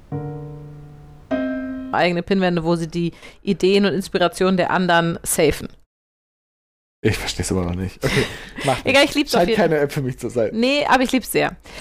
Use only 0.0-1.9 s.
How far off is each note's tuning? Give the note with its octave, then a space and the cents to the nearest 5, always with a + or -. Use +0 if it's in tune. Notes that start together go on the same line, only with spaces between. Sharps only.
D3 +0 A#4 +5
C4 +0 D#5 +5